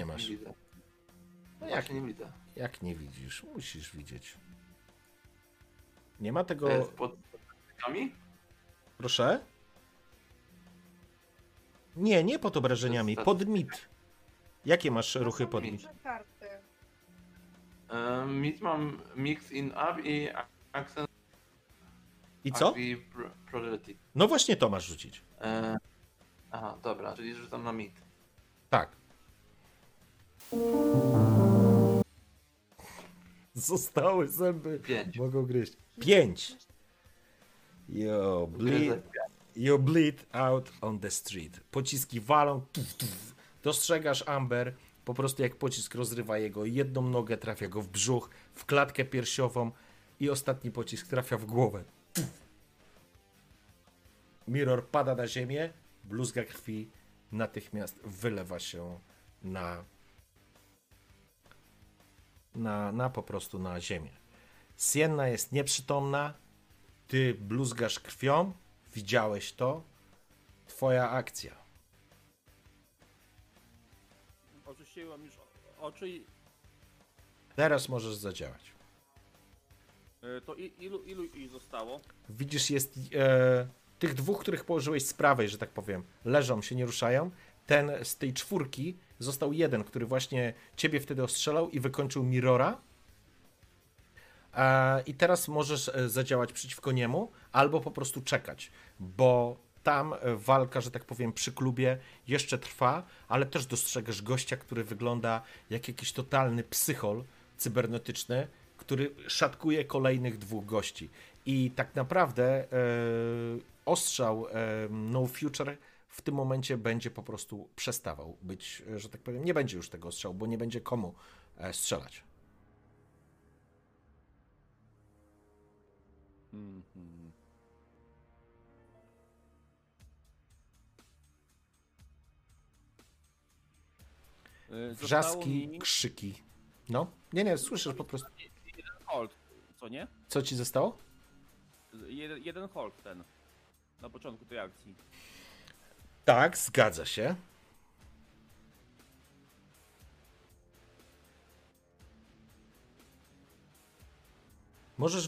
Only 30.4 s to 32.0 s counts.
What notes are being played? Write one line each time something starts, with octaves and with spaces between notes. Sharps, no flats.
A#3
D4
C3
A2
G3
A#3
G3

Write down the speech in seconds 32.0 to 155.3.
Zostały zęby. Pięć. Mogą gryźć. Pięć. Jo, ble Gryzę. You bleed out on the street. Pociski walą. Tuf, tuf. Dostrzegasz Amber. Po prostu jak pocisk rozrywa jego jedną nogę, trafia go w brzuch, w klatkę piersiową i ostatni pocisk trafia w głowę. Mirror pada na ziemię, bluzga krwi natychmiast wylewa się na, na, na po prostu na ziemię. Sienna jest nieprzytomna, ty bluzgasz krwią, widziałeś to, twoja akcja. Oczyściłem już oczy i... Teraz możesz zadziałać. y, To i, ilu, ilu ich zostało? Widzisz, jest e, tych dwóch, których położyłeś z prawej, że tak powiem, leżą, się nie ruszają. Ten z tej czwórki został jeden, który właśnie ciebie wtedy ostrzelał i wykończył Mirora. E, I teraz możesz e, zadziałać przeciwko niemu, albo po prostu czekać, bo tam walka, że tak powiem, przy klubie jeszcze trwa, ale też dostrzegasz gościa, który wygląda jak jakiś totalny psychol cybernetyczny, który szatkuje kolejnych dwóch gości. I tak naprawdę e, ostrzał e, No Future w tym momencie będzie po prostu przestawał być, e, że tak powiem, nie będzie już tego ostrzału, bo nie będzie komu strzelać. Y, Zostało Wrzaski, mi krzyki. No, nie, nie, słyszysz po prostu. jeden hold, co nie? Co ci zostało? Jeden, jeden hold ten. Na początku tej akcji. Tak, zgadza się. Możesz